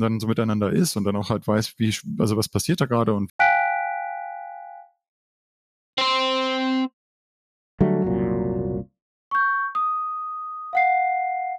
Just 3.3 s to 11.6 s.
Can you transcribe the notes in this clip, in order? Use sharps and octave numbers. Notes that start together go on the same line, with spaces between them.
F5 G5 G#5 F#6 B6 D7
C4 C5
D3 F#3 G3 A3
F#1 C2 A#2
C#6 G6
D#6
F5 F#5 C7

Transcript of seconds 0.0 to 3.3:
dann so miteinander ist und dann auch halt weiß, wie also was passiert da gerade und